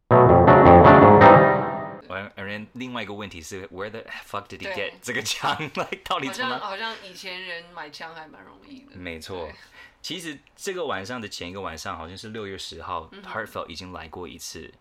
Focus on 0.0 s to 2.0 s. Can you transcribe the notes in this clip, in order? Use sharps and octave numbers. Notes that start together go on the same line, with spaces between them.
B2 F#3 A3
F2
C#3 F#3 A3 D4
F2
C#3 F#3 A3 D4
G#2
E3 G3 C4 D#4